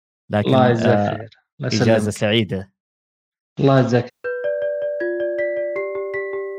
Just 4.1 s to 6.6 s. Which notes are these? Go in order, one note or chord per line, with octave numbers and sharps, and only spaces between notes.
B4 G6
D5
D5
D5
F4 G#6
D5
D5 B6
D5
G4 C7
G4
G4 B6
G4